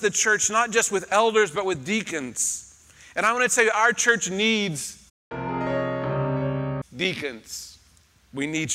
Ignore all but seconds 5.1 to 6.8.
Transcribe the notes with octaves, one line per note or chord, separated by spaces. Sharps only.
C2 C3 F3 A#4
G#4
D#5
C#5
C#2 C3 G3
C#5